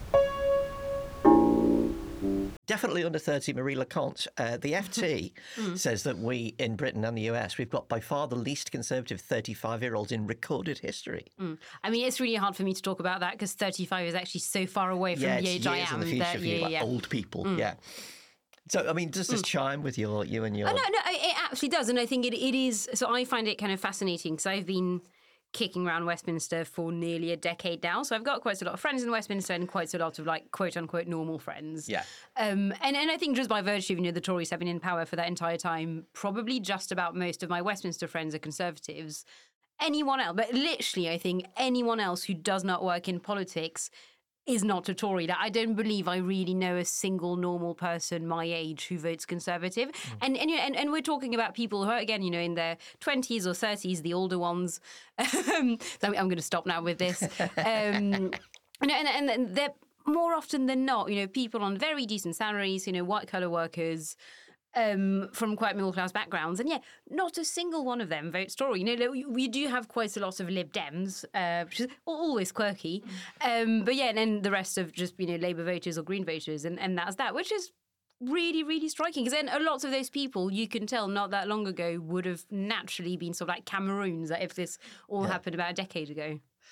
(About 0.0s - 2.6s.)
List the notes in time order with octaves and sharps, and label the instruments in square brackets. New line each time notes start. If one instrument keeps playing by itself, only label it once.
[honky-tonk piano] C#5
[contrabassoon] A#1 [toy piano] D4 E4 G4
[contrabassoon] G2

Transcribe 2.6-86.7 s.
Definitely under thirty, Marie Le Conte. Uh, the FT mm. says that we in Britain and the US we've got by far the least conservative thirty-five-year-olds in recorded history. Mm. I mean, it's really hard for me to talk about that because 35 is actually so far away from yeah, the it's age I years in am. the future that, for you, yeah, like yeah. old people. Yeah. So I mean, does this chime with your you and your? Oh, no, no, it it actually does. And I think it, it is. So I find it kind of fascinating because I've been kicking around Westminster for nearly a decade now. So I've got quite a lot of friends in Westminster and quite a lot of like quote unquote normal friends. Yeah. Um, and, and I think just by virtue of you know the Tories have been in power for that entire time, probably just about most of my Westminster friends are Conservatives. Anyone else, but literally, I think anyone else who does not work in politics is not a Tory. Like, I don't believe I really know a single normal person my age who votes Conservative. And and, you know, and and we're talking about people who are again, you know, in their twenties or thirties, the older ones. Um, so I'm going to stop now with this. Um, and, and and they're more often than not, you know, people on very decent salaries, you know, white collar workers. Um, from quite middle class backgrounds, and yeah, not a single one of them votes Tory. You know, we, do have quite a lot of Lib Dems, uh, which is always quirky, um, but yeah, and then the rest of just you know Labour voters or Green voters, and, and that's that, which is really really striking because then a lot of those people you can tell not that long ago would have naturally been sort of like Cameroons if this all happened about a decade ago.